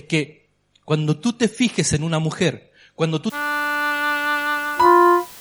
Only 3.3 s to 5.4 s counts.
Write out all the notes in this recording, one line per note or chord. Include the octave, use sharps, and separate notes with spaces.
D4
F4 B5